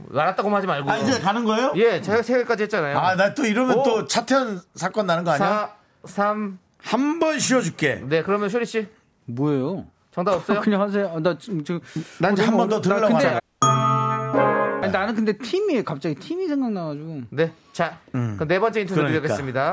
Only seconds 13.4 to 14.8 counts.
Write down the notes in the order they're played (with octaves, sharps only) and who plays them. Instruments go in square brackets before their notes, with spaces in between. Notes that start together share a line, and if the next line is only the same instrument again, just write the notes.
[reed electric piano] C3 [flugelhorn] A3 [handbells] D#6
[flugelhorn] G#3 [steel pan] C#4 A#4 C5